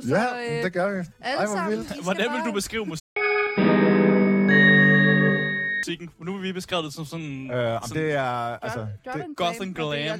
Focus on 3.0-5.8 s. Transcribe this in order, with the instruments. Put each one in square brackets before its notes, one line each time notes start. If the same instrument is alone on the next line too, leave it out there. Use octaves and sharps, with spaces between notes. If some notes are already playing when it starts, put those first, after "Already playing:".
[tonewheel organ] G#4 F#5 G#5 [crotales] C#7
[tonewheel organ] E3 G#3 D#4 [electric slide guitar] G3 B3
[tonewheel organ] D3 C#5 [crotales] G#6 A#6